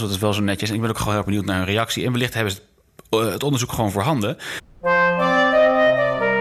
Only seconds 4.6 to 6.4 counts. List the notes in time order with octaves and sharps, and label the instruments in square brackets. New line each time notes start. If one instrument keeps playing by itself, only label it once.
[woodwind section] F3 C5
C4 D5
C4 D#5
D#5
C3
D5
G3 A#4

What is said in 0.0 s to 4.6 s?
Dat is wel zo netjes. En ik ben ook gewoon heel benieuwd naar hun reactie. En wellicht hebben ze eh, het onderzoek gewoon voorhanden.